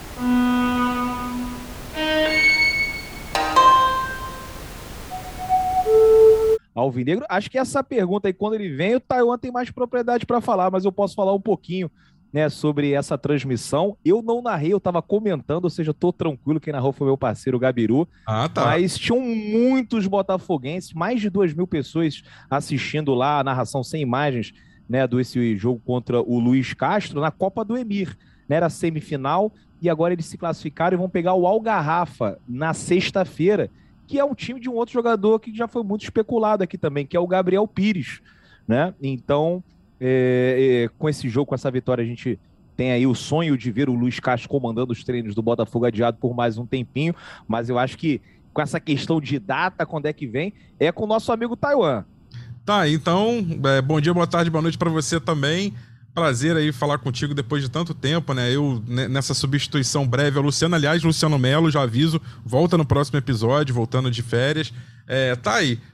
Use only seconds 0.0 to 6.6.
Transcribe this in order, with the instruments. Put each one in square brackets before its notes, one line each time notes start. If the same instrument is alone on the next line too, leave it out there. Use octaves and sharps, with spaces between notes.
[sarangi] B3
[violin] D#4
C#7
[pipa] D#3
C5
[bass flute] F#5
A4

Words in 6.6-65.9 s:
alvinegro. Acho que essa pergunta aí, quando ele vem, o Taiwan tem mais propriedade para falar, mas eu posso falar um pouquinho né, sobre essa transmissão. Eu não narrei, eu estava comentando, ou seja, estou tranquilo. Quem narrou foi meu parceiro Gabiru. Ah, tá. Mas tinham muitos botafoguenses, mais de duas mil pessoas assistindo lá a narração sem imagens né, do esse jogo contra o Luiz Castro na Copa do Emir. Né, era semifinal e agora eles se classificaram e vão pegar o Algarrafa na sexta-feira, que é um time de um outro jogador que já foi muito especulado aqui também, que é o Gabriel Pires, né? Então, é, é, com esse jogo, com essa vitória, a gente tem aí o sonho de ver o Luiz Castro comandando os treinos do Botafogo adiado por mais um tempinho, mas eu acho que com essa questão de data, quando é que vem, é com o nosso amigo Taiwan. Tá, então, é, bom dia, boa tarde, boa noite para você também. Prazer aí falar contigo depois de tanto tempo, né? Eu, né, nessa substituição breve, a Luciano, aliás, Luciano Melo, já aviso, volta no próximo episódio, voltando de férias. É, tá aí.